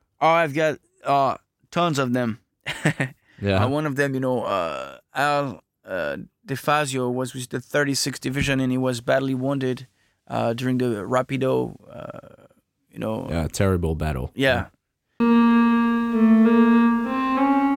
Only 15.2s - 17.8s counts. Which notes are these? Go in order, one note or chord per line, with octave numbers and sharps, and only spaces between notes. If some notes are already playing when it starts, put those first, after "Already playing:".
Already playing: A#3
A3
A#3
C4
C#4